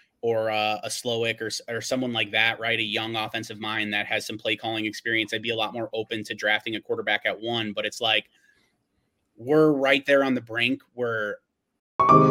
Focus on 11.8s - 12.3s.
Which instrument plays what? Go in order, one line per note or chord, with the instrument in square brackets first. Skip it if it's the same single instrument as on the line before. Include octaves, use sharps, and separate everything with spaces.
[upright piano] C#6
C3 D#3 G#3 C4 D6